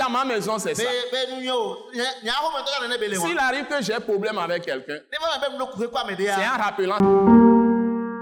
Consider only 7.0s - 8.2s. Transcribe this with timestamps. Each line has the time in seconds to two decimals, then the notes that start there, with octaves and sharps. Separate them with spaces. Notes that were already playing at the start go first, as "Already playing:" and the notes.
Already playing: G3
7.27 A#3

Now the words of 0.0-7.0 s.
dans ma maison, c'est ça. S'il arrive que j'ai problème avec quelqu'un, c'est ya. en rappelant